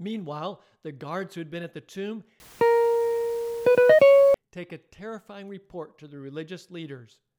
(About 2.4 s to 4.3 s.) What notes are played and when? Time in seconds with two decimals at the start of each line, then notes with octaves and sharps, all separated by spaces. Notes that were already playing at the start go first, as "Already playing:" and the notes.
2.61 A#4
3.66 B4
3.78 B4
3.89 D#5
4.01 C#5